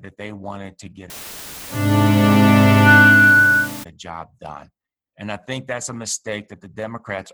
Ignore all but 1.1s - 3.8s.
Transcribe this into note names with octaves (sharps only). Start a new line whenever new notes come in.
G#2 C3 D4
F#6